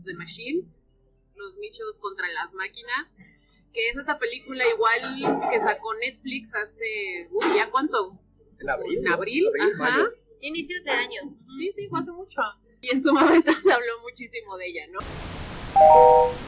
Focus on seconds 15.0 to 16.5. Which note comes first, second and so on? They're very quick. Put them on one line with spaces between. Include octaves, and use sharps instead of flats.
G5 D#5 F#5 A#5 B4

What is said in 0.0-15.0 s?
The Machines, los Mitchells contra las máquinas, que es esta película igual que sacó Netflix hace, uy, ¿ya cuánto? En abril. En abril, ajá. Inicios de año. Sí, sí, fue hace mucho. Y en su momento se habló muchísimo de ella, ¿no?